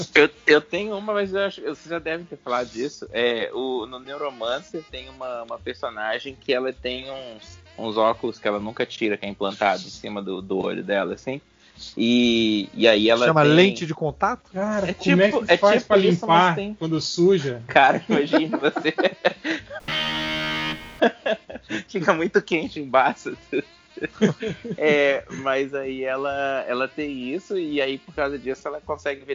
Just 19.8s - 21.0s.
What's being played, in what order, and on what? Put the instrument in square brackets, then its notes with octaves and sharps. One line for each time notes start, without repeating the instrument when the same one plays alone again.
[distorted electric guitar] D#2 D#4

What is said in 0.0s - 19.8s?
eu, eu tenho uma, mas eu acho vocês já devem ter falado disso. É, o, no Neuromancer tem uma, uma personagem que ela tem uns, uns óculos que ela nunca tira, que é implantado em cima do, do olho dela, assim. E, e aí ela chama tem... lente de contato? Cara, é como é tipo, é que é faz tipo pra limpar tem... quando suja? Cara, imagina você